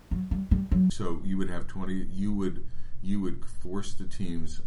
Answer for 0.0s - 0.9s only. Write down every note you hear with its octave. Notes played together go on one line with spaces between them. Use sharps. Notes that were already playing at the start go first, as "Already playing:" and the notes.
F#3
G3
G3
F#3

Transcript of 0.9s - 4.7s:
So you would have twenty. You would you would force the teams.